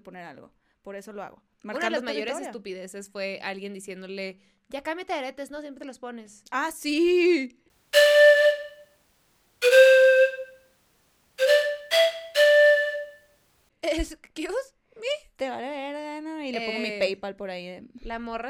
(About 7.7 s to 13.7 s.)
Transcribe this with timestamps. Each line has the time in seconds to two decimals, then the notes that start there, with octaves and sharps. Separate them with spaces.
7.94 D5
9.63 B4
9.71 C5
11.39 C5
11.47 D5
11.92 E5
12.36 D5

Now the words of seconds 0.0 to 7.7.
poner algo. Por eso lo hago. Una de Marcando las mayores estupideces fue alguien diciéndole, ya cámbiate aretes, no, siempre te los pones. Ah, sí.